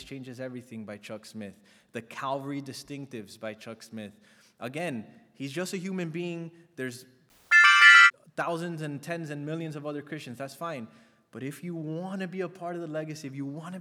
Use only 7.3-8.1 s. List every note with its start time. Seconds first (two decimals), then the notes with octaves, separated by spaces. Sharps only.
7.51 F6 A6 C7 E7
7.64 D6 G6 C#7 D7 F#7
7.81 F6 A6 B6 C7 D7 F#7
7.94 E6 F6 B6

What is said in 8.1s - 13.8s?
thousands and tens and millions of other Christians, that's fine. But if you want to be a part of the legacy, if you want to